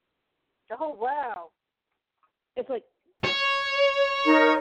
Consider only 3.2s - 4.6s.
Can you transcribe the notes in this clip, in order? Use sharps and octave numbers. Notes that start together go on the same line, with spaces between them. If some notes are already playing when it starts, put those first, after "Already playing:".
C#5
D#4 A#4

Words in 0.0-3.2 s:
Oh wow. It's like,